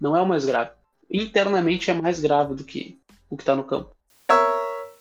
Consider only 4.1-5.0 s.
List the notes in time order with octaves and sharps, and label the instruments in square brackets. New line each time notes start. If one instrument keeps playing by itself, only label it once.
[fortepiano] A#4 C#5 E5 E6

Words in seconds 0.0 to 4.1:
Não é o mais grave. Internamente é mais grave do que o que tá no campo.